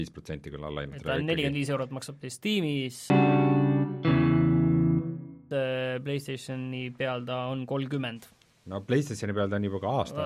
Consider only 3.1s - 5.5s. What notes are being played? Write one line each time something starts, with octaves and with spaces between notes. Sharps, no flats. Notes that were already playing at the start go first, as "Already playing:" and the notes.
Already playing: C#3 G3 D4 F#4
E2 C#3 E3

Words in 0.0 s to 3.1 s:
viis protsenti küll alla hinnatud. ta on nelikümmend viis eurot maksab Steamis,